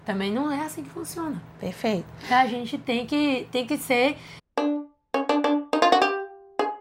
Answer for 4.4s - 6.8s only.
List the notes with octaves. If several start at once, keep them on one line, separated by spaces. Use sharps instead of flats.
D4
C#4
D4
D4
D#4
F4
F#4
G4
G#4